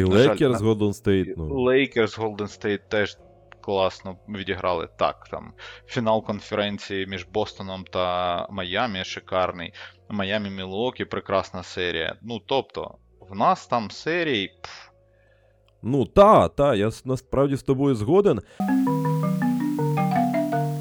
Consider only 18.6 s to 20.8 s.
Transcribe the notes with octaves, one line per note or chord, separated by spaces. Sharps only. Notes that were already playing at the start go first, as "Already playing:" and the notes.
Already playing: G3 F#5
C4
D#3
D#3
F#3
B3
D4
D3
F#3 G5
F#5
B3 F5
D4 E5
D3 F5